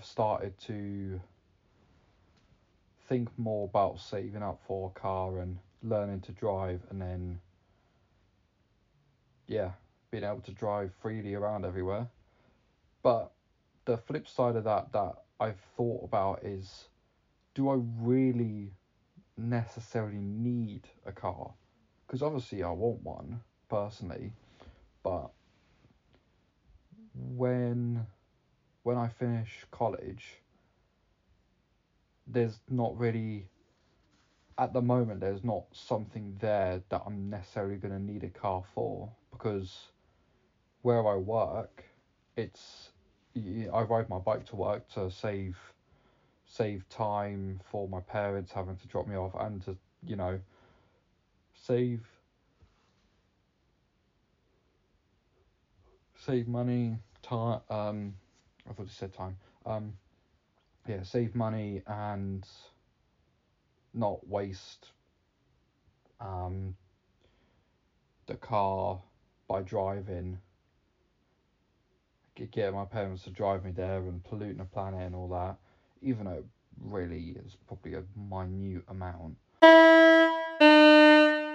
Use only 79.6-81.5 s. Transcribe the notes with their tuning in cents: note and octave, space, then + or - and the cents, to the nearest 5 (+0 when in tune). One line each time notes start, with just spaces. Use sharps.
E4 -20
D#4 -45